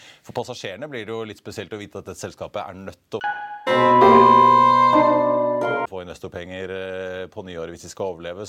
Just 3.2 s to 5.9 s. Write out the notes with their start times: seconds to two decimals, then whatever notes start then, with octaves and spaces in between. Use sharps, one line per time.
3.21 G#5 F#6
3.67 B2 C4 B4 B5
4.02 A#3 G4 C5
4.93 D4 D#4
5.61 A#4 F5 C6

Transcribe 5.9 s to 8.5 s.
å få investorpenger eh, på nyåret hvis de skal overleve.